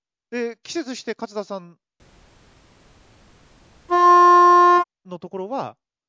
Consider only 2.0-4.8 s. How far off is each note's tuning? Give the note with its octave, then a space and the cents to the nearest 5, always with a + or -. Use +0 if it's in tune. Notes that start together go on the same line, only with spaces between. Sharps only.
F4 +20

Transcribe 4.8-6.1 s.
のところは、